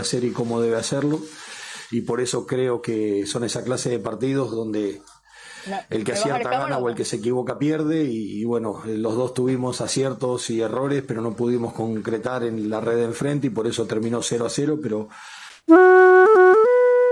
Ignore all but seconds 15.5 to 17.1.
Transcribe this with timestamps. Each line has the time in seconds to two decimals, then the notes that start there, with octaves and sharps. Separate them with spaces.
15.69 E4
15.76 F#4
16.26 A4
16.36 F#4
16.54 A4
16.65 B4